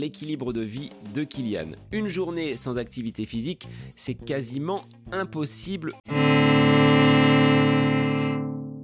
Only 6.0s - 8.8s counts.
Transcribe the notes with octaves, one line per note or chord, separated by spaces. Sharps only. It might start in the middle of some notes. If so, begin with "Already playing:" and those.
A2 D3 C4